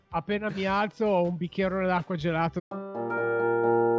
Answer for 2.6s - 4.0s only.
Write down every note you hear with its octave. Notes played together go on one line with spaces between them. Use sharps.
G3
A#2
A#4
A#2 G4
A#2
A#2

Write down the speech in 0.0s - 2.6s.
appena mi, alzo ho un bicchiere d'acqua gelato